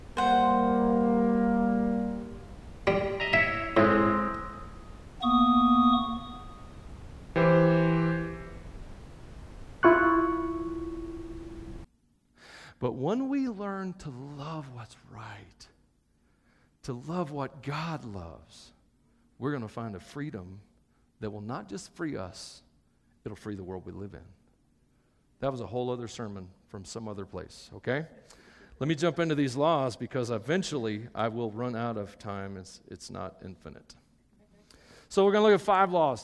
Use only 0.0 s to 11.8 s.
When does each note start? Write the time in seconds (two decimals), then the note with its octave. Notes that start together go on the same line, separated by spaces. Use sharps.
0.17 G3 A#3 C5 F#5
2.87 G3
3.20 D#5 E5 A#5
3.33 E4 C#5 E5
3.77 A2 G#3 C4
5.22 A#3 B3 C#6 D#6
7.36 E3 G4 C5
9.83 E4 F4 C#6 F#6